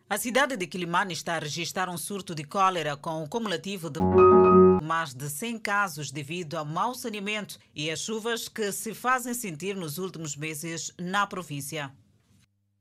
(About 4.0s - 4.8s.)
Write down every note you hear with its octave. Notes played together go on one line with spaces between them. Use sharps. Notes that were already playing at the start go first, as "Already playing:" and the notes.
Already playing: F#2
F#3
D#6
F#2
D#6
F#3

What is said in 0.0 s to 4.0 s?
A cidade de Quilimane está a registrar um surto de cólera com um cumulativo de